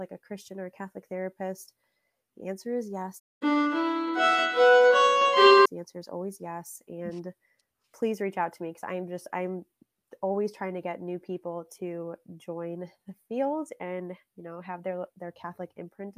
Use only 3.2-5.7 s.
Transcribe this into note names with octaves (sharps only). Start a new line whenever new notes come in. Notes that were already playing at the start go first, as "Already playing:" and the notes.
D4
E4
E5 F#5
B4 F#5
C#5
G4 C6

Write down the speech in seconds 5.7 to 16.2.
The answer is always yes. And please reach out to me because I'm just I'm always trying to get new people to join the field and you know have their their Catholic imprint